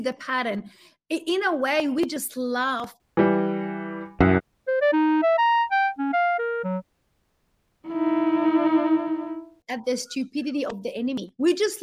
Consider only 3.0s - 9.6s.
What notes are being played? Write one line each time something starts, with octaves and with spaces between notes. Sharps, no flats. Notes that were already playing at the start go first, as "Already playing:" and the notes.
E3 G3
C2 F#2
C5
D5
D#4
E5
A#5
G5
C#4
F5
A#4
F#3
D#4 E4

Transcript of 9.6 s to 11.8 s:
at the stupidity of the enemy. We just